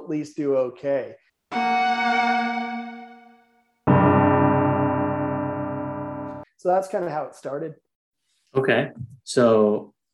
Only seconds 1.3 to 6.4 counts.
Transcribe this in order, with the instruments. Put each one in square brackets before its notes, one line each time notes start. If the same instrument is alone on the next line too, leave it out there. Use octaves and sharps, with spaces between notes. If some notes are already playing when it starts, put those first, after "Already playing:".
[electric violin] A#3 F#5
[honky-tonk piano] C#2 G2 C3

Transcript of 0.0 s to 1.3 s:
at least do okay.